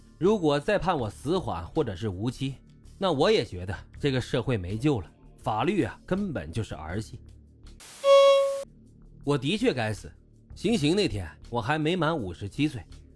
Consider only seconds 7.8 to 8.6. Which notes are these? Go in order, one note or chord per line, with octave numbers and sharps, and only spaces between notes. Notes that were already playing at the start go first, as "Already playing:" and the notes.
C#5